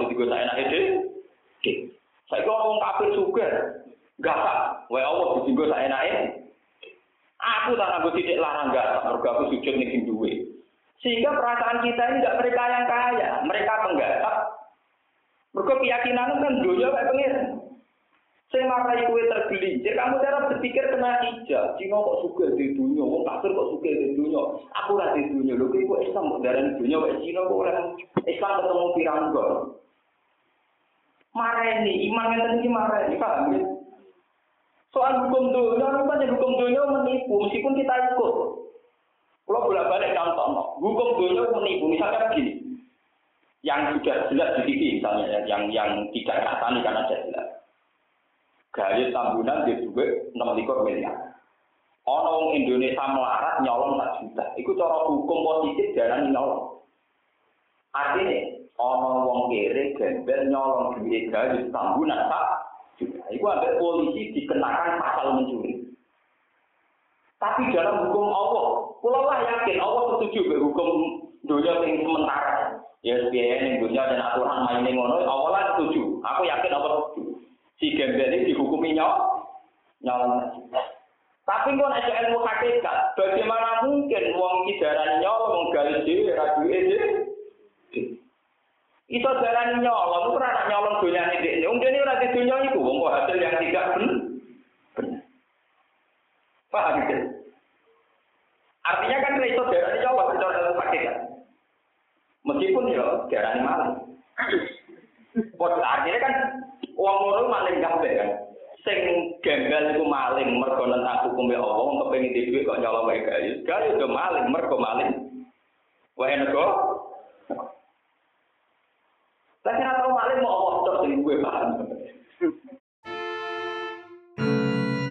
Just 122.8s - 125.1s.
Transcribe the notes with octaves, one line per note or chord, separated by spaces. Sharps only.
F4 A4
C2 C#3 F#3 A3 B4 F6